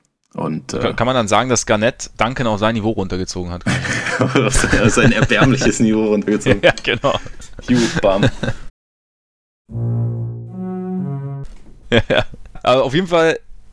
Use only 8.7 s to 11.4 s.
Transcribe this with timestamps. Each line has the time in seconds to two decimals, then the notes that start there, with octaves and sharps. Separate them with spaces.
9.71 A#1
10.48 F#3
11.05 C#3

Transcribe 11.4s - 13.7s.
ja, ja. Aber auf jeden Fall,